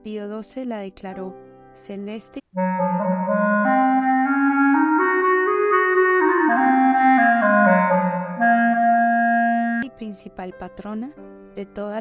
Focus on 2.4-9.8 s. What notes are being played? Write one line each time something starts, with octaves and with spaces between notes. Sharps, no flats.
F#3
F3
G#3
F#3
G#3
C4
C4
C#4
C#4
D#4
F#4
F#4
G#4
F#4
F#4
D#4
F4
D#4
A#3
C4
C4
A#3
G#3
F#3
F3
A#3
A#3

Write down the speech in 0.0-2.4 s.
Pío XII la declaró celeste